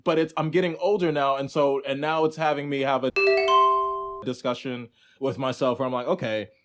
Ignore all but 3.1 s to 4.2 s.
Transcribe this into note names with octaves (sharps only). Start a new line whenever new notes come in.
G4
E5
F#5
C6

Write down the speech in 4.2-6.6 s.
discussion with myself where I'm like, okay,